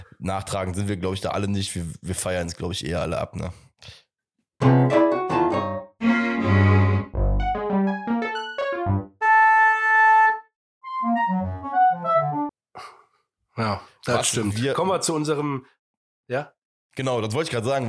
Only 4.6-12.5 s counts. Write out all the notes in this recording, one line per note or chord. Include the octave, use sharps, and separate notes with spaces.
C3 F3 G#3 B3 C#4
E4 F4 G#4 D5 E5
F#4
E2 D#3 G#3 E4 F4 A5
G2 D#4 C#5
A#3 C#4 F4
G2 F#3 G#3 C#4
G1
F#5
G#3
G3
G#5
A#3
A4
F#6
C#5
F4
G2
A4 A5
C6
A#3
A#5
F#3
F#2
C#4
F#5
F3
E5
D3
D4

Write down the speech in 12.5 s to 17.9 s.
Ja, das was stimmt. Wir, Kommen wir zu unserem, ja? Genau, das wollte ich gerade sagen.